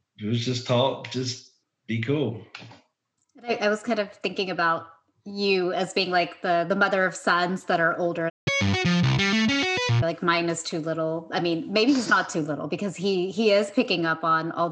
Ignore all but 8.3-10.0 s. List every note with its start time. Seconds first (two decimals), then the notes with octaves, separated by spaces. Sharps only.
8.48 C#5
8.61 G2
8.73 F#4
8.85 F3
9.03 C2
9.18 G3
9.33 A3
9.49 C#4
9.62 F#4
9.77 B4
9.89 A#2